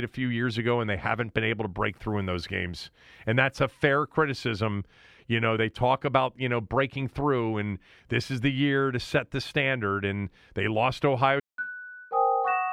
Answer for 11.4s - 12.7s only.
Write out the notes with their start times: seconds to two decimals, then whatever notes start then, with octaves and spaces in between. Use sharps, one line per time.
11.58 F#6
12.11 A#4 C5 G5 G#5 D#6
12.44 F#5 C#6 D#6 F#6 A#6 E7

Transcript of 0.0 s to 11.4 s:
a few years ago, and they haven't been able to break through in those games. And that's a fair criticism you know, they talk about, you know, breaking through and this is the year to set the standard. And they lost Ohio